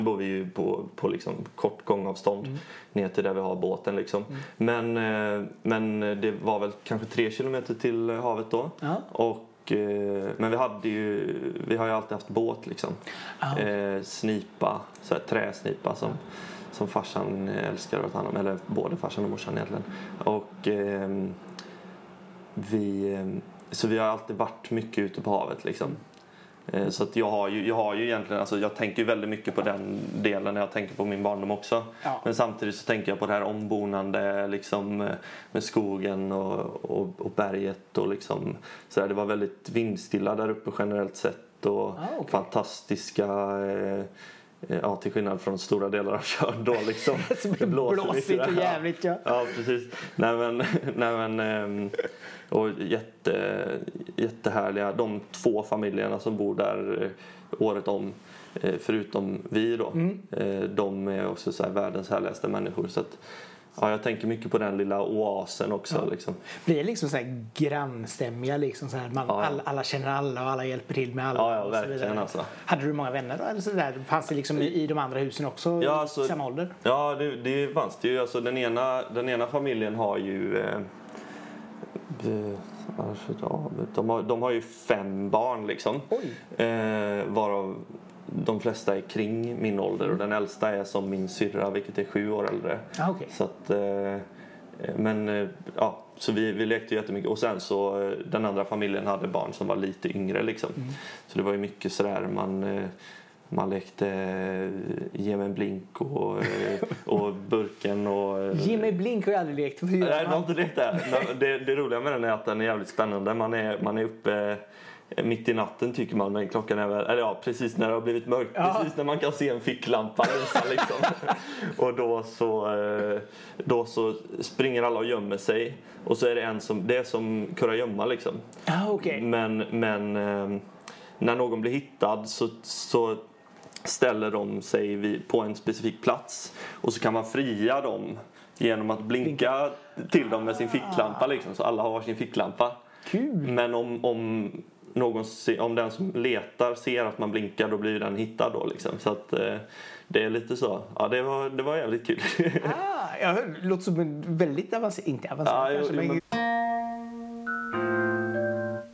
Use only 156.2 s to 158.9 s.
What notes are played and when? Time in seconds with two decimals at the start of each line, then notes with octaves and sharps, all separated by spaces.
156.32 A#3
157.47 E6 F#6
157.73 A2 F4 C5 D#6
158.34 D5 G6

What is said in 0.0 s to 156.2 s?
Nu bor vi ju på, på liksom kort gångavstånd ner till där vi har båten. Liksom. Men, eh, men det var väl kanske tre kilometer till havet då. Ja. Och, eh, men vi, hade ju, vi har ju alltid haft båt. Liksom. Eh, snipa, så här, träsnipa som, som farsan älskar att ta hand om. Eller både farsan och morsan egentligen. Och ehm, vi, ehm, så vi har alltid varit mycket ute på havet liksom. Eh, Så att jag har ju, jag har ju egentligen, alltså jag tänker väldigt mycket på den delen när jag tänker på min barndom också. Ja. Men samtidigt så tänker jag på det här ombonande liksom eh, med skogen och, och, och berget och liksom så där. Det var väldigt vindstilla där uppe generellt sett och Ah, okej. fantastiska eh, Ja, till skillnad från stora delar av Tjörn då liksom. Som är blåsigt och jävligt, ja. Ja, precis. Nej men, nej, men ehm, och jätte, jättehärliga. De två familjerna som bor där eh, året om, eh, förutom vi då. Mm. eh, De är också så här världens härligaste människor. Så att, ja, jag tänker mycket på den lilla oasen också. Liksom. Blir det liksom så här grannstämmiga liksom så här, man, Ja, ja. alla, alla känner alla och alla hjälper till med alla. Ja, ja, verkligen, alltså. Hade du många vänner då? Eller så där? Fanns det liksom i, i de andra husen också Ja, alltså- samma ålder? Ja, det, det fanns det ju. Alltså, den, ena, den ena familjen har ju... Eh, ja, de, har, de har ju fem barn liksom. Oj. Eh, varav de flesta är kring min ålder och den äldsta är som min syrra vilket är sju år äldre. Ah, okej. Så att, eh, men eh, ja, så vi, vi lekte jättemycket och sen så eh, den andra familjen hade barn som var lite yngre liksom. Så det var ju mycket sådär man man lekte Ge mig en blink och, och Burken och... Ge mig blink har jag aldrig lekt. Nej, du har man? inte lekt det. Det, det roliga med den är att den är jävligt spännande. Man är, man är uppe mitt i natten tycker man, men klockan är väl, eller ja, precis när det har blivit mörkt. Ja. Precis när man kan se en ficklampa lysa liksom. och då så, eh, då så springer alla och gömmer sig. Och så är det en som, det är som kurragömma liksom. Ah, okej. Men, men eh, när någon blir hittad så, så ställer de sig vid, på en specifik plats och så kan man fria dem genom att blinka till dem med sin ficklampa liksom, så alla har sin ficklampa. Kul. Men om, om, någon om den som letar ser att man blinkar då blir den hittad då liksom. Så att eh, det är lite så. Ja, det var, det var jävligt kul. Ah, ja, det låter som en väldigt avancerad, inte avancerad Ja, kanske, jo, men, men